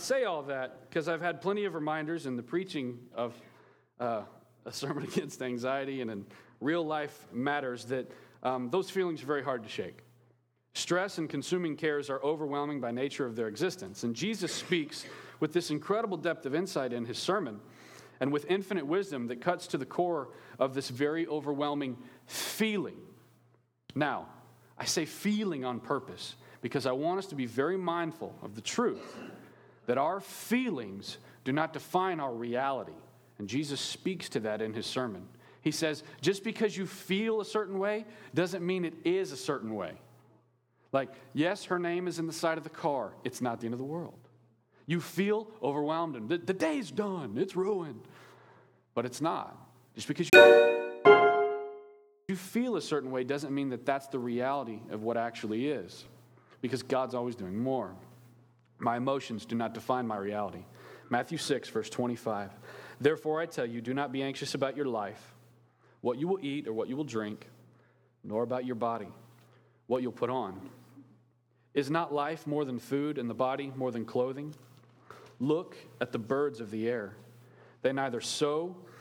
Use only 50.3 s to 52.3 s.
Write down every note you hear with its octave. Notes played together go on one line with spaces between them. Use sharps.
F#4 A#4 D5 F#6 D#7
G#4 F5 C6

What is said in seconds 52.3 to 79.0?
you feel a certain way doesn't mean that that's the reality of what actually is, because God's always doing more. My emotions do not define my reality. Matthew 6, verse 25. Therefore, I tell you, do not be anxious about your life, what you will eat or what you will drink, nor about your body, what you'll put on. Is not life more than food, and the body more than clothing? Look at the birds of the air. They neither sow